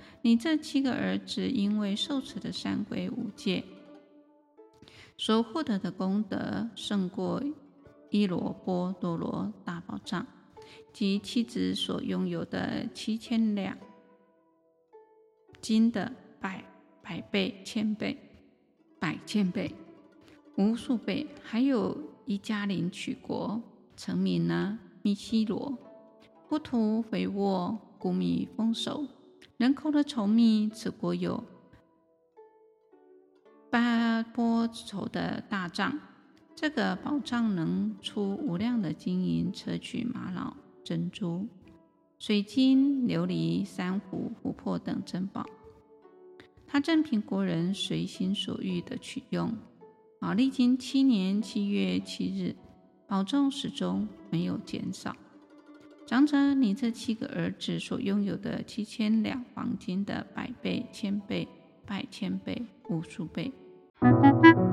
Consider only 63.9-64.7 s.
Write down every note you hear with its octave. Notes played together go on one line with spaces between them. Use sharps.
B2 B3
A2
C#4
E4
F#3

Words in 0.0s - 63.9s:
你这七个儿子因为受持的三皈五戒，所获得的功德胜过伊罗波多罗大宝藏及妻子所拥有的七千两金的百百倍、千倍、百千倍、无数倍，还有一迦陵曲国。成民呢？密西罗，不图肥沃，谷米丰收，人口的稠密。此国有八波稠的大藏，这个宝藏能出无量的金银、硨磲、玛瑙、珍珠、水晶、琉璃、珊瑚、琥珀等珍宝。他任凭国人随心所欲的取用。啊，历经七年七月七日。保重始终没有减少。长者，你这七个儿子所拥有的七千两黄金的百倍、千倍、百千倍、无数倍，